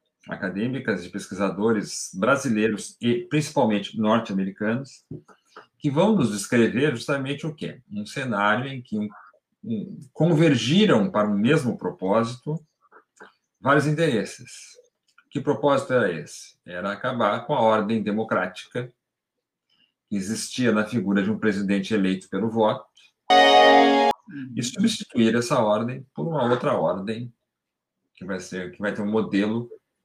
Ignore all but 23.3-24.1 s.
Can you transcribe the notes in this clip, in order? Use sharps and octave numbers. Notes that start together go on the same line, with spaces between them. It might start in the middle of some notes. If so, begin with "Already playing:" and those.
Already playing: A#3 C#4 G#4 D#5 F#5
F5 G#5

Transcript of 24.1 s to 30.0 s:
e substituir essa ordem por uma outra ordem que vai ser que vai ter um modelo,